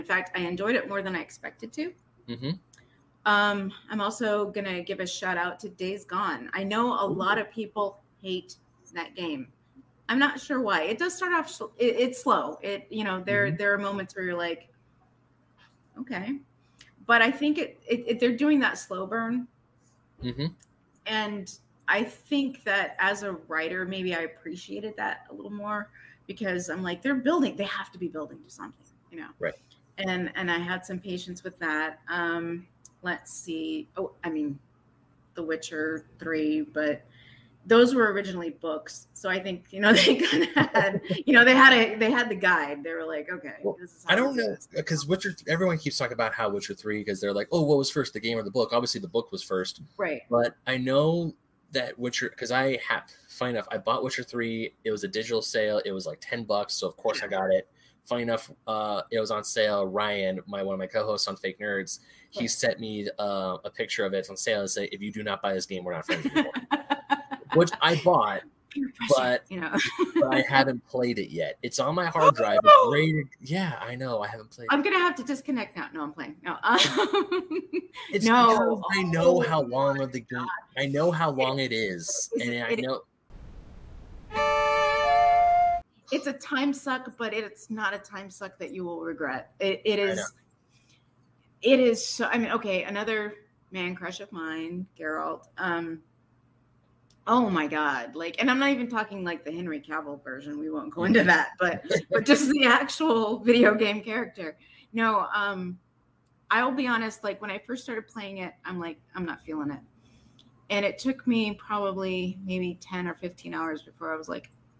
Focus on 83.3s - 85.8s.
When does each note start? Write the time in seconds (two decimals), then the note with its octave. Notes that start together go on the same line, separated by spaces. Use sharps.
84.33 A4 D5
85.04 F5